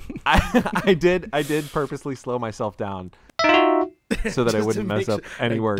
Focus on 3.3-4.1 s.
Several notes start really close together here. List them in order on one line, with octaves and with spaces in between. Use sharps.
E5 D#4 F4 F#4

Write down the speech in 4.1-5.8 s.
so that I wouldn't mess make up sure- any like, words.